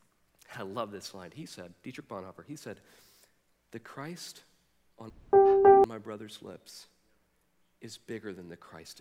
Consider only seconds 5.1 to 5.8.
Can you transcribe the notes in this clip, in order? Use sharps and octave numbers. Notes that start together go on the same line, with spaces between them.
G4
G4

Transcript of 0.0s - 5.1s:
I love this line. He said, Dietrich Bonhoeffer, he said, The Christ on